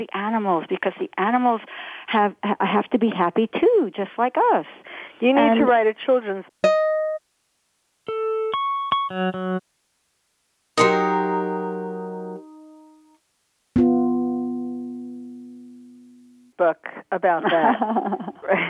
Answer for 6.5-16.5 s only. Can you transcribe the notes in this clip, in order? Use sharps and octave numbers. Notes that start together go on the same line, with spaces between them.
D#5
A4
C#6
C#6
F#3
F#3
F#3 D#4 G4 A#4 C6
B3 F4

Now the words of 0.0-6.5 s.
the animals because the animals have have to be happy too just like us. You need and, to write a children's